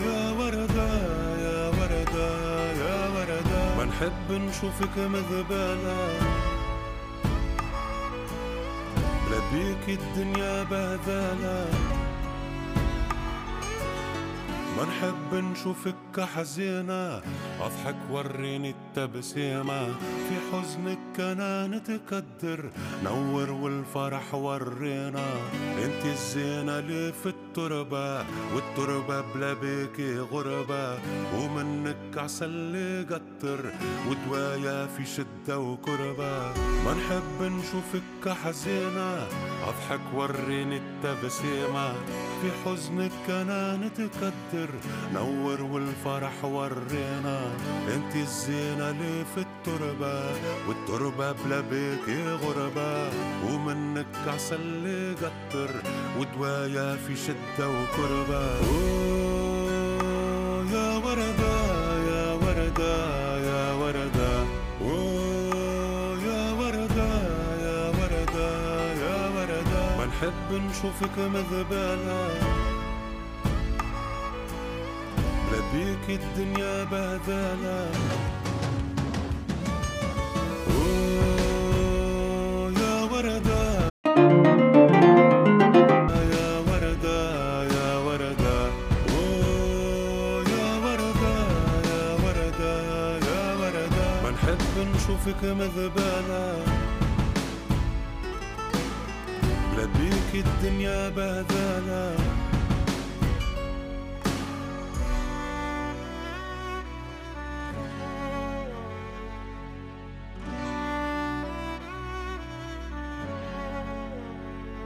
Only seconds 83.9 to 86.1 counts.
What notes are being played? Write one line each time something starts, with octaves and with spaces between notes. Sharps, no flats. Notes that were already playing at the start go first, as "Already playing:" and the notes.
D#4
D3 F4
F3
D#2 D#4
C4
D3 D4
F3 G4
D#2 F4
C4
D#3
G#3
D#2 G4
C4 F4
D#3 G4